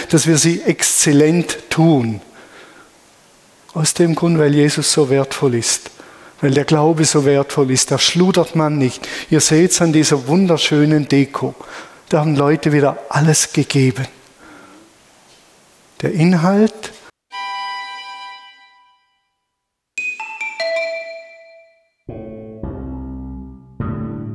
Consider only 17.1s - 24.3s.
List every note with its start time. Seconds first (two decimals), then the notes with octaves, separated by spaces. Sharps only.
17.32 G5 B5
19.98 D#7
20.20 A5
20.41 D7
20.60 E5
20.76 D7
22.09 A2
22.63 C2
23.80 A2 D3 G3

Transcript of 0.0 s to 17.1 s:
dass wir sie exzellent tun. Aus dem Grund, weil Jesus so wertvoll ist. Weil der Glaube so wertvoll ist, da schludert man nicht. Ihr seht es an dieser wunderschönen Deko. Da haben Leute wieder alles gegeben. Der Inhalt